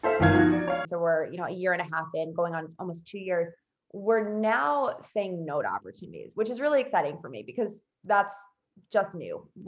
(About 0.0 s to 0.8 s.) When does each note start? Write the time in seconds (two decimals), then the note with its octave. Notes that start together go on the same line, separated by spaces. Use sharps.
0.03 A4 C5 E5 F5
0.20 G1 D#3 E3 F5 G#6
0.33 F3 D#4 F4 F#4
0.52 D5
0.67 C#5 F5